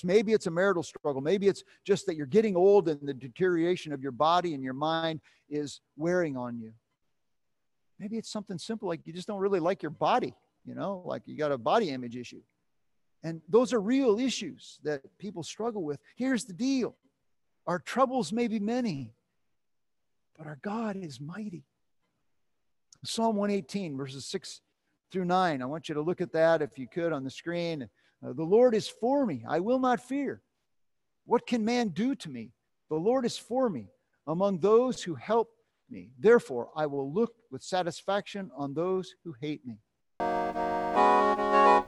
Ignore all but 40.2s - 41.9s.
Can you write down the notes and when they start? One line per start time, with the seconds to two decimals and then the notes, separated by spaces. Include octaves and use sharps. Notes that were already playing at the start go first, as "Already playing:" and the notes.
Already playing: F#3 A#3 D#4
40.54 F#3 A#3 D#4
40.95 G#3 B3 C#4 F#4 B4
41.36 G#3 C#4 F#4
41.53 C#5
41.65 B4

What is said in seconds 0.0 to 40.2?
Maybe it's a marital struggle. Maybe it's just that you're getting old and the deterioration of your body and your mind is wearing on you. Maybe it's something simple like you just don't really like your body, you know, like you got a body image issue. And those are real issues that people struggle with. Here's the deal our troubles may be many, but our God is mighty. Psalm 118, verses 6 through 9. I want you to look at that if you could on the screen. Uh, the Lord is for me. I will not fear. What can man do to me? The Lord is for me among those who help me. Therefore, I will look with satisfaction on those who hate me.